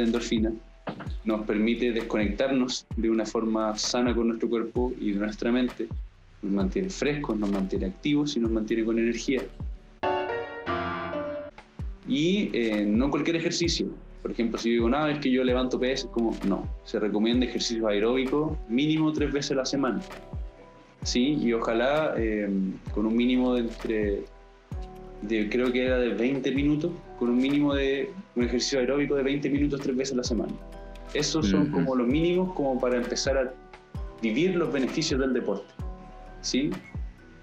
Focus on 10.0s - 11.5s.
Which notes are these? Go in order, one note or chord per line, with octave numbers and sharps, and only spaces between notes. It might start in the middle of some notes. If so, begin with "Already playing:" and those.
D4 F#4 C#5 D#5 F5 A5
A#4 A#6
F#1 F2 E4 F4 D6
D4